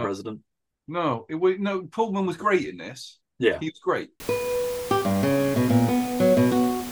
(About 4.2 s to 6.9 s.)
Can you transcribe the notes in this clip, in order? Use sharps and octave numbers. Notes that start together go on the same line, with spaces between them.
B4
G4
G2
C#3
B2
A#2
B3
F#3
B2
F#4